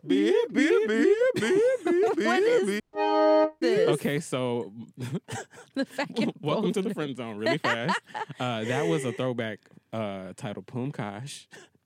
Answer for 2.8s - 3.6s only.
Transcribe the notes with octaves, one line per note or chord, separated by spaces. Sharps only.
D#4 G#4 D#5